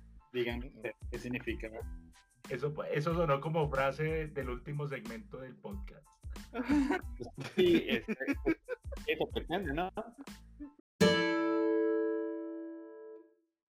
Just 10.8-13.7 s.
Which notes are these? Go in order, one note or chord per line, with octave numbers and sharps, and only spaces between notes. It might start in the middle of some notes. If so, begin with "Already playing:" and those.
E4 A4 D5